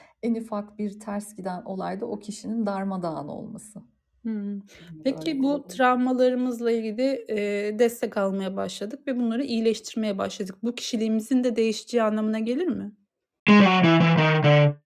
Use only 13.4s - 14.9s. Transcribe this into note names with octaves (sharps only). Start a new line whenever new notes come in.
G#3
G3
F#3
E3
E3
D#3
D3